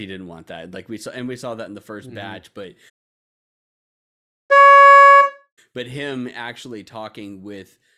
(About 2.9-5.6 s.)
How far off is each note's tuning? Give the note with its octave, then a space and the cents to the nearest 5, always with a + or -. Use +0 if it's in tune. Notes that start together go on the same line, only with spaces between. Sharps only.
C#5 +15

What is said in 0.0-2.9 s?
he didn't want that. Like we saw and we saw that in the 1st Mhm. batch, but